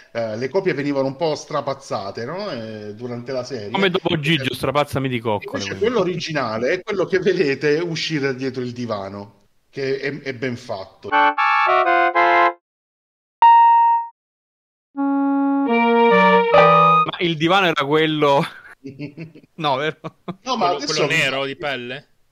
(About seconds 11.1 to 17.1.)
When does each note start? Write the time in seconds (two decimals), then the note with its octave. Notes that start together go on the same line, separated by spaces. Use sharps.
11.12 D4 A4 G5 C#6 F#6
11.38 G#5 A5 C#6 D6 E6 F6
11.68 F#4 D#5 E5 D6 F6
11.86 F4 C5 F#5 D#6
12.15 F4 A4 C5 G#5 B5 C6
13.42 A#5
14.97 C#4
15.69 A#3 A#4
16.11 F#3 D5
16.54 E3 G4 D5 D#6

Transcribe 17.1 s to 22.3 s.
Ma il divano era quello... no, vero? No, ma quello, quello nero di pelle?